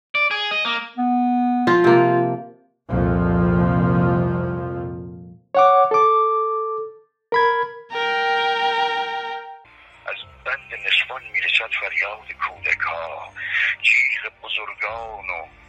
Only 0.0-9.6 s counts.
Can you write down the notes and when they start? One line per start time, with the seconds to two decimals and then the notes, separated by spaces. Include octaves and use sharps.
0.15 D5
0.31 G#4
0.51 D#5
0.65 A#3
0.98 B3
1.67 F3 F4
1.84 C3 A#3 F4
2.89 C2 F2 A#2 F3
5.55 C#5 F#5 D6
5.91 A4 D6
7.32 A#4 B5 G#6
7.92 A#4 G5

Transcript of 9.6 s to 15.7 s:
از بند نسوان می‌رسد فریاد کودکا. جیغ بزرگان و